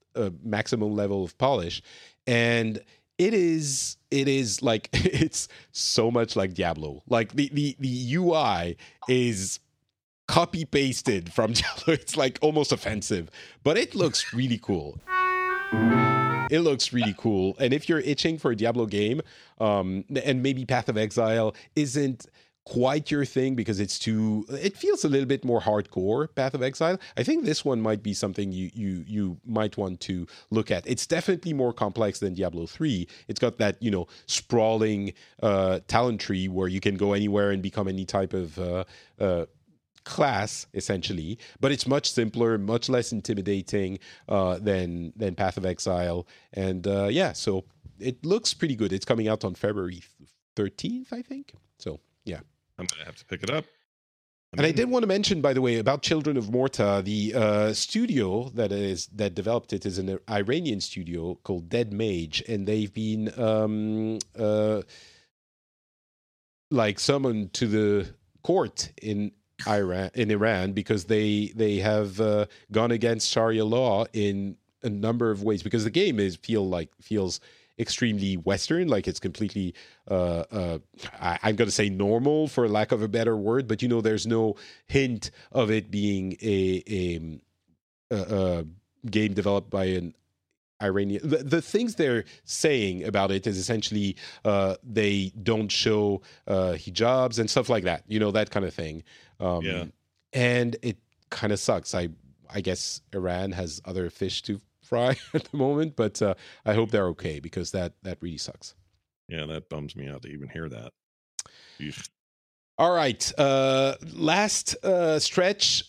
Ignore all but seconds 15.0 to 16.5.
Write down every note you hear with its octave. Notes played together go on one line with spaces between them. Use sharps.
F#4
G4
A2
A#2
A2 C3 A4
A#4